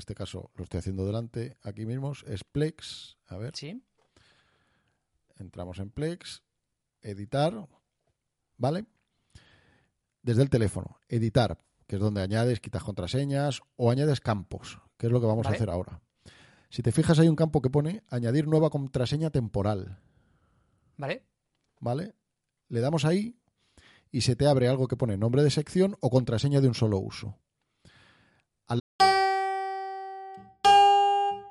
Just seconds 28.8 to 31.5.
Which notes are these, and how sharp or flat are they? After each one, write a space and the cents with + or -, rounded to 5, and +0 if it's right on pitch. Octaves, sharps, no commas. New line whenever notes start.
G4 -30
G4 +45